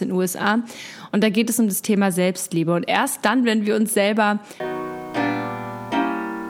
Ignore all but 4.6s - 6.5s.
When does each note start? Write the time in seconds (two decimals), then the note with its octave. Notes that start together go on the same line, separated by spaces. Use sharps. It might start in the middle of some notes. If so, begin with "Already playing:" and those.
Already playing: D#3 F#3 B3 D#4 F#4
5.14 A#2 G3 B3 D4
5.92 G3 A#3 C#4 E4